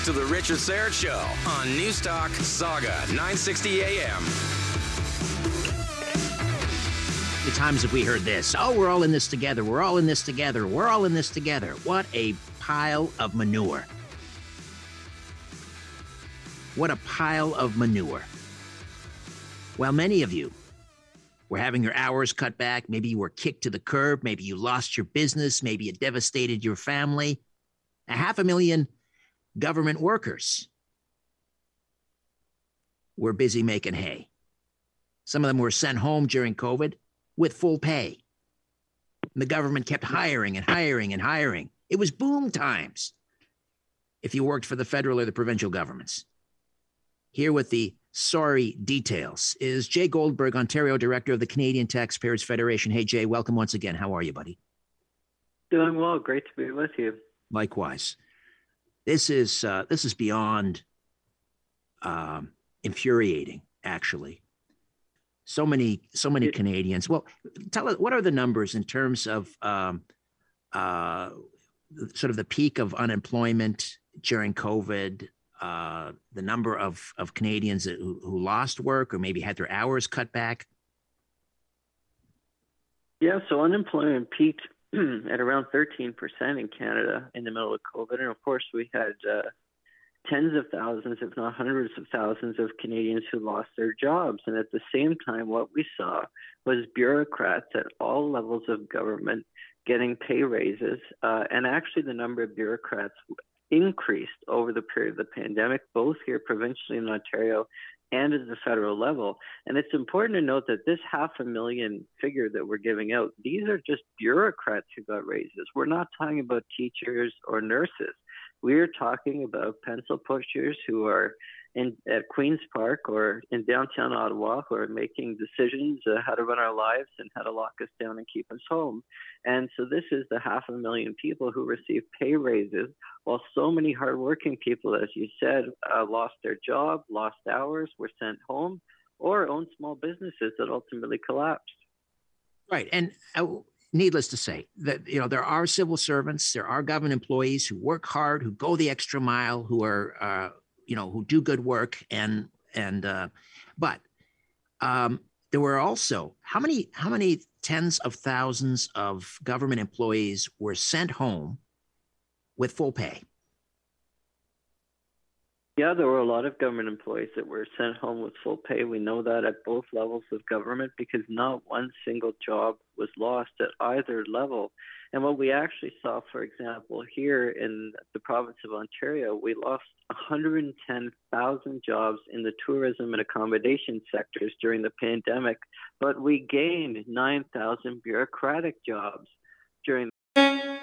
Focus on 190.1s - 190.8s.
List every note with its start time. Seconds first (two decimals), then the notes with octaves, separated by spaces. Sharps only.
190.36 C#4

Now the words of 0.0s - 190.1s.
to The Richard Syrett Show on Newstalk Saga 960 AM many times have we heard this? Oh, we're all in this together. We're all in this together. We're all in this together. What a pile of manure. What a pile of manure. Well, many of you were having your hours cut back. Maybe you were kicked to the curb. Maybe you lost your business. Maybe it devastated your family. A half a million government workers were busy making hay. Some of them were sent home during COVID with full pay. And the government kept hiring and hiring and hiring. It was boom times if you worked for the federal or the provincial governments. Here with the sorry details is Jay Goldberg, Ontario Director of the Canadian Taxpayers Federation. Hey, Jay, welcome once again. How are you, buddy? Doing well. Great to be with you. Likewise. This is uh, this is beyond um, infuriating, actually. So many, so many Canadians. Well, tell us what are the numbers in terms of um, uh, sort of the peak of unemployment during COVID, uh, the number of, of Canadians who, who lost work or maybe had their hours cut back? Yeah, so unemployment peaked at around 13% in Canada in the middle of COVID. And of course, we had uh, tens of thousands, if not hundreds of thousands, of Canadians who lost their jobs. And at the same time, what we saw was bureaucrats at all levels of government getting pay raises. Uh, and actually, the number of bureaucrats increased over the period of the pandemic, both here provincially in Ontario and at the federal level. And it's important to note that this half a million figure that we're giving out, these are just bureaucrats who got raises. We're not talking about teachers or nurses. We're talking about pencil pushers who are in at Queens Park or in downtown Ottawa who are making decisions uh, how to run our lives and how to lock us down and keep us home. And so this is the half a million people who receive pay raises, while so many hardworking people, as you said, uh, lost their job, lost hours, were sent home, or owned small businesses that ultimately collapsed. Right, and. Needless to say that you know there are civil servants there are government employees who work hard who go the extra mile who are uh, you know who do good work and and uh, but um, there were also how many how many tens of thousands of government employees were sent home with full pay yeah, there were a lot of government employees that were sent home with full pay. We know that at both levels of government because not one single job was lost at either level. And what we actually saw, for example, here in the province of Ontario, we lost 110,000 jobs in the tourism and accommodation sectors during the pandemic, but we gained 9,000 bureaucratic jobs during